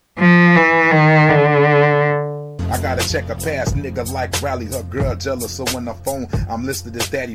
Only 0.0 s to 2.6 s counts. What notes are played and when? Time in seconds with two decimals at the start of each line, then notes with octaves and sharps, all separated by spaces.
0.19 F3
0.56 E3
0.91 D#3
1.29 D3